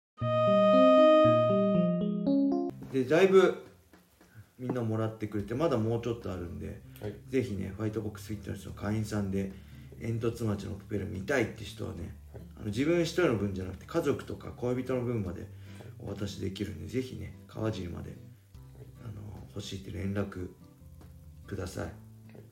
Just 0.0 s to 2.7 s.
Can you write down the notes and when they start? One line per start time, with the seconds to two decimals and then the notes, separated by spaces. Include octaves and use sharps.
0.21 A#2 D#5
0.47 G3
0.73 C4
0.98 D#4
1.25 A#2
1.50 G3
1.75 F3
2.01 G#3
2.27 C#4
2.52 F4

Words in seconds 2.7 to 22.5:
でだいぶみんなもらってくれてまだもうちょっとあるんではい。ぜひねファイトボックスフィットネスの会員さんで煙突町のプペル見たいって人はねはい。あの自分一人の分じゃなくて家族とか恋人の分までお渡しできるんでぜひね川尻まであの欲しいって連絡ください。